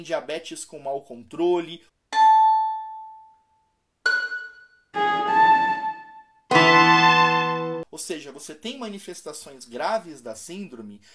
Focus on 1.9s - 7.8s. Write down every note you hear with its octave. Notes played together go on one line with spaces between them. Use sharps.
A5
F#6
G#4
A5
E3 B3 A5 C6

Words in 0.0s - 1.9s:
diabetes com mau controle,